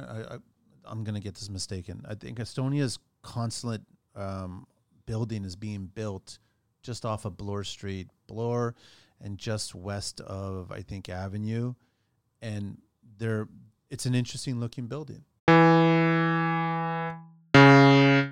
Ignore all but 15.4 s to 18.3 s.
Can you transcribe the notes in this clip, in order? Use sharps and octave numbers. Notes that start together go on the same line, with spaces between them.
E3
C#3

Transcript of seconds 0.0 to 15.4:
I, I, I'm gonna get this mistaken. I think Estonia's consulate um, building is being built just off of Bloor Street, Bloor, and just west of I think Avenue, and there. It's an interesting looking building,